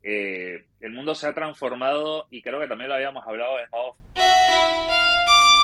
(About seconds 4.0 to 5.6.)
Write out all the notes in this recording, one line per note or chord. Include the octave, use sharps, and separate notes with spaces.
F#4 E5
E4
F5
D6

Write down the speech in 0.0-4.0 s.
eh, el mundo se ha transformado y creo que también lo habíamos hablado en Off